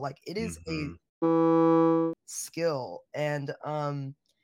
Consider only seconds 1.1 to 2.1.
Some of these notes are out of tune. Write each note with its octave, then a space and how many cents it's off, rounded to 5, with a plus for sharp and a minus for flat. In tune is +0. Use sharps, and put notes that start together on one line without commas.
E3 -5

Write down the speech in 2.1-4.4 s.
skill. And um